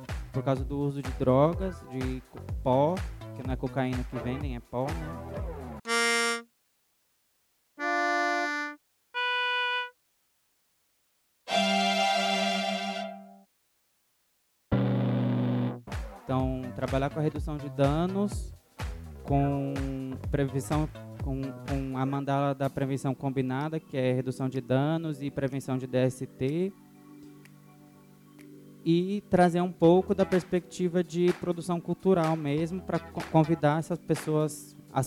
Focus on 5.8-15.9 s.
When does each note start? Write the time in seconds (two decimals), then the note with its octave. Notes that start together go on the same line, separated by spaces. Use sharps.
5.88 A#3
7.80 D4 F4 D5
9.15 B4
11.50 G3 E5 F5 G5
14.72 B2 G3 B3 C#4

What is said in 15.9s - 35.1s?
Então, trabalhar com a redução de danos, com prevenção, com, com a mandala da prevenção combinada, que é redução de danos e prevenção de DST, e trazer um pouco da perspectiva de produção cultural mesmo, para convidar essas pessoas, as